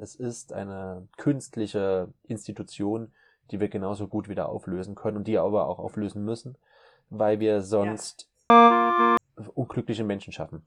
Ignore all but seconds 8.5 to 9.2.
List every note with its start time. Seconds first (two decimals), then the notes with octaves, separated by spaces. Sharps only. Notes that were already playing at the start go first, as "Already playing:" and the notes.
Already playing: A#3 D6
8.70 F4
8.99 A#3